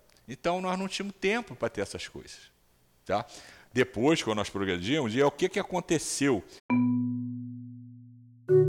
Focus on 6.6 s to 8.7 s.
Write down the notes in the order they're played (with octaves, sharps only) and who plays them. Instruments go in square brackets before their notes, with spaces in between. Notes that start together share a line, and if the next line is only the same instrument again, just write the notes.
[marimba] A#2 B3
[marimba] A#2 D3 [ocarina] F#4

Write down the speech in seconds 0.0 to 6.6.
Então nós não tínhamos tempo para ter essas coisas. Tá? Depois, quando nós progredimos, e é o que, que aconteceu